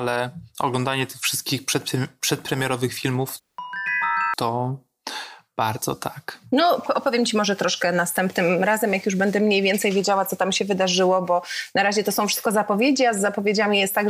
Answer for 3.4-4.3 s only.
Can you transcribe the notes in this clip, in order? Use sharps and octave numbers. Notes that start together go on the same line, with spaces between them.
B5
G6 A6
B5 G#6 B6 D#7
A#5 D#6 E6
G6 E7